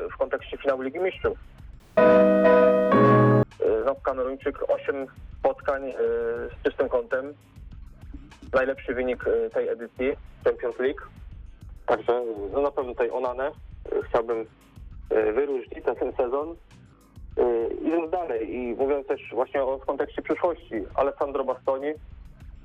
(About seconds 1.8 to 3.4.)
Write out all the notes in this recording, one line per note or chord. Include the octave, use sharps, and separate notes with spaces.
G3 B3 D#4 B4 D#5
B4 D#5
B2 G#3 D#4 C#5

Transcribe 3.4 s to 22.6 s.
no Kameruńczyk 8 spotkań z czystym kątem, najlepszy wynik tej edycji Champions League. Także no na pewno tutaj Onanę chciałbym wyróżnić za ten sezon. E, Idąc dalej i mówiąc też właśnie o w kontekście przyszłości, Alessandro Bastoni,